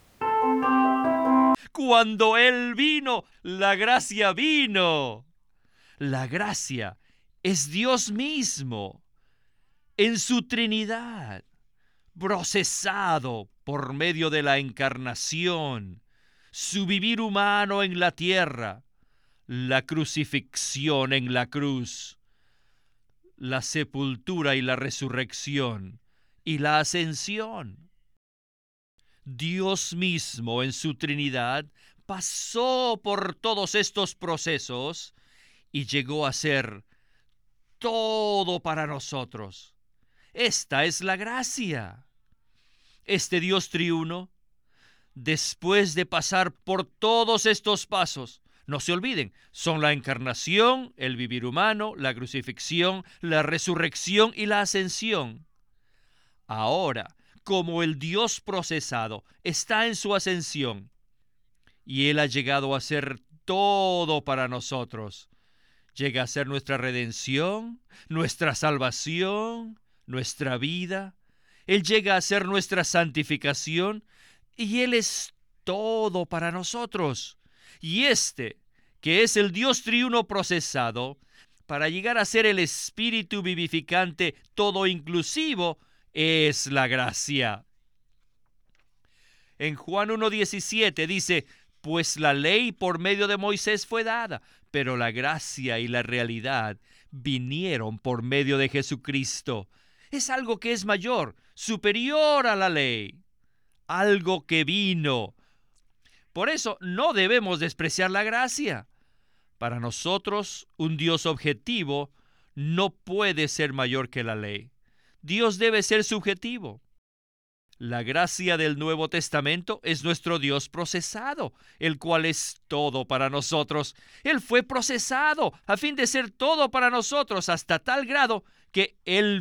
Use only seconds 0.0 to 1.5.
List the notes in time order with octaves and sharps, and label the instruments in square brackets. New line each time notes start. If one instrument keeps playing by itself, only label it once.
[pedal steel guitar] A4 [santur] C5
[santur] C4
[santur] C4 [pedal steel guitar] G4
[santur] E5
[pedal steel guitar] E4 [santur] E5
[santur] C4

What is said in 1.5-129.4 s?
Cuando Él vino, la gracia vino. La gracia es Dios mismo en su Trinidad, procesado por medio de la encarnación, su vivir humano en la tierra, la crucifixión en la cruz, la sepultura y la resurrección y la ascensión. Dios mismo en su Trinidad pasó por todos estos procesos y llegó a ser todo para nosotros. Esta es la gracia. Este Dios triuno, después de pasar por todos estos pasos, no se olviden, son la encarnación, el vivir humano, la crucifixión, la resurrección y la ascensión. Ahora, como el Dios procesado está en su ascensión y Él ha llegado a ser todo para nosotros. Llega a ser nuestra redención, nuestra salvación, nuestra vida. Él llega a ser nuestra santificación y Él es todo para nosotros. Y este, que es el Dios triuno procesado, para llegar a ser el Espíritu vivificante todo inclusivo, es la gracia. En Juan 1.17 dice, pues la ley por medio de Moisés fue dada, pero la gracia y la realidad vinieron por medio de Jesucristo. Es algo que es mayor, superior a la ley, algo que vino. Por eso no debemos despreciar la gracia. Para nosotros, un Dios objetivo no puede ser mayor que la ley. Dios debe ser subjetivo. La gracia del Nuevo Testamento es nuestro Dios procesado, el cual es todo para nosotros. Él fue procesado a fin de ser todo para nosotros hasta tal grado que Él